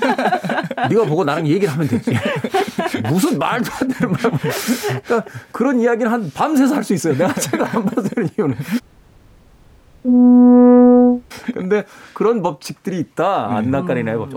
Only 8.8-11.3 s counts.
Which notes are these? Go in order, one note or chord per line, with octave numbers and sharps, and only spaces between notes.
B3